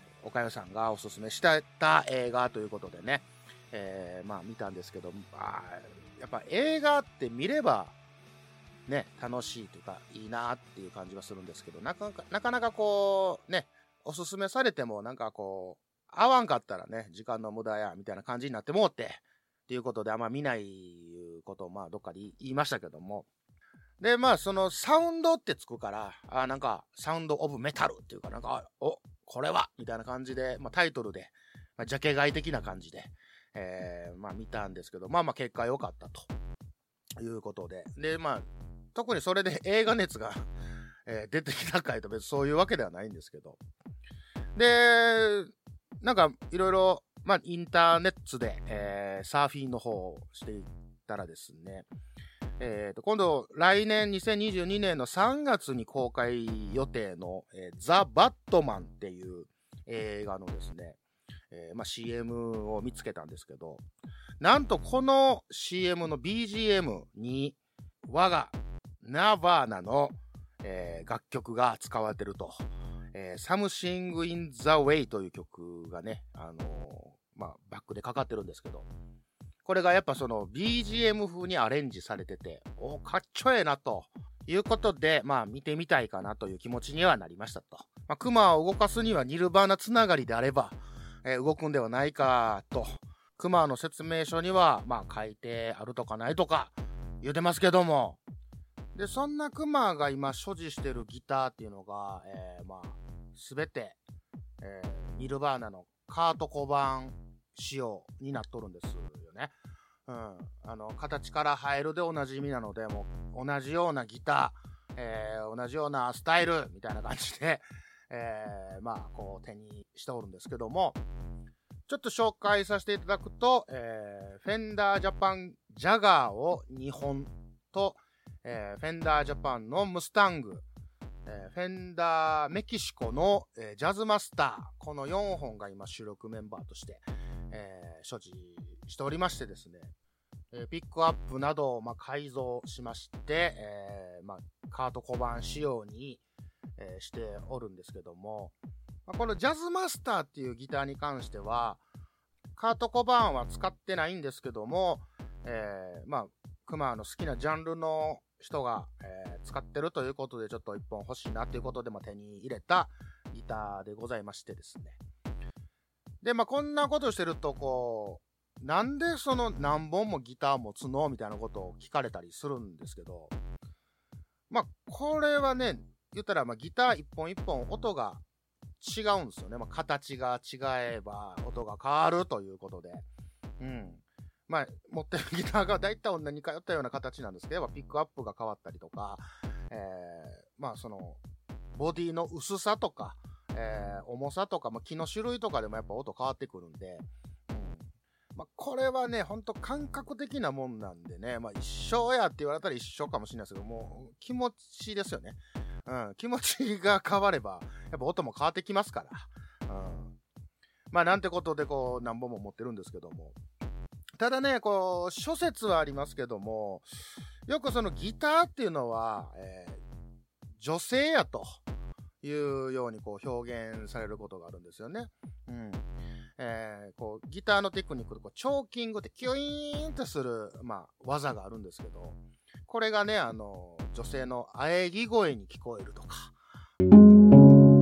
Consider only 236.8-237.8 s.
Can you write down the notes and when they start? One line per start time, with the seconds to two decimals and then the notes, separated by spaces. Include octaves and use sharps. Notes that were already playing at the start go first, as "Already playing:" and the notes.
Already playing: F#2
236.92 G#3
237.32 C#3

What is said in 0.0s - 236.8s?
岡代さんがおすすめした映画ということでね、えー、まあ見たんですけど、あやっぱ映画って見れば、ね、楽しいというか、いいなっていう感じはするんですけど、なかなか、なかこう、ね、おすすめされてもなんかこう、合わんかったらね、時間の無駄や、みたいな感じになってもうって、っていうことであんま見ないことをまあどっかで言いましたけども、で、まあ、そのサウンドってつくから、あなんか、サウンドオブメタルっていうかなんか、お、これはみたいな感じで、まあ、タイトルで、まあ、ジャケ買い的な感じで、えー、まあ、見たんですけど、まあまあ、結果良かったということで。で、まあ、特にそれで 映画熱がえー、出てきたかいと別にそういうわけではないんですけど。で、なんか、いろいろ、まあ、インターネットで、えー、サーフィンの方をしていったらですね、えー、と、今度、来年2022年の3月に公開予定の、えー、ザ・バットマンっていう 映画のですね、えー、まあ、CM を見つけたんですけど、なんとこの CM の BGM に、我がナバーナの、えー、楽曲が使われてると、えー、Something in the Way という曲がね、あのー、まあ、バックでかかってるんですけど、これがやっぱその BGM 風にアレンジされてて、おかっちょええなと いうことで、まあ見てみたいかなという気持ちにはなりましたと。まあ、熊を動かすにはニルバーナつながりであれば、えー、動くんではないかと。熊の説明書には、まあ書いてあるとかないとか言うてますけども。で、そんな熊が今所持してるギターっていうのが、えー、まあ、すべて、えー、ニルバーナのカート小判仕様になっとるんですよね。うん。あの、形から入るでおなじみなので、もう、同じようなギター、えー、同じようなスタイル、みたいな感じで、えー、まあ、こう、手にしておるんですけども、ちょっと紹介させていただくと、えー、フェンダージャパンジャガーを2本 と、えー、フェンダージャパンのムスタング、えー、フェンダーメキシコの、えー、ジャズマスター、この4本が今主力メンバーとして、えー、所持しておりましてですね、えピックアップなどを、ま改造しまして、えまカート小判仕様に、えしておるんですけども、まこのジャズマスターっていうギターに関しては、カート小判は使ってないんですけども、え、まあ、クマの好きなジャンルの人が、え、使ってるということで、ちょっと一本欲しいなということで、ま手に入れたギターでございましてですね。で、まあ、こんなことしてると、こう、なんでその何本もギター持つのみたいなことを聞かれたりするんですけど、まあ、これはね、言ったら、ま、ギター一本一本音が違うんですよね。まあ、形が違えば音が変わるということで。うん。まあ、持ってるギターが大体同じ通ったような形なんですけど、やっぱピックアップが変わったりとか、えー、まあその、ボディの薄さとか、えー、重さとか、まあ、木の種類とかでもやっぱ音変わってくるんで、まあ、これはね、ほんと感覚的なもんなんでね、まあ、一緒やって言われたら一緒かもしれないですけど、もう、気持ちですよね。うん。気持ちが変われば、やっぱ音も変わってきますから。うん。まあ、なんてことで、こう、何本も持ってるんですけども。ただね、こう、諸説はありますけども、よくそのギターっていうのは、えー、女性やというようにこう表現されることがあるんですよね。うん。えー、こう、ギターのテクニックでこう、チョーキングってキュイーンとする、まあ、技があるんですけど、これがね、あの、女性の喘ぎ声に聞こえるとか、